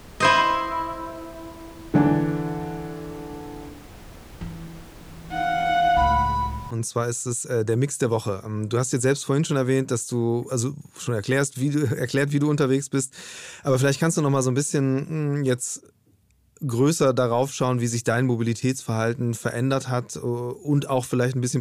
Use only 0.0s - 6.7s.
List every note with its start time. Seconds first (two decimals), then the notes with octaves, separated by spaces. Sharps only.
0.20 E4 C5 D#5
1.94 D3 E3 D4
4.41 E3
5.32 F5 F#5
5.97 C#2 A2 B5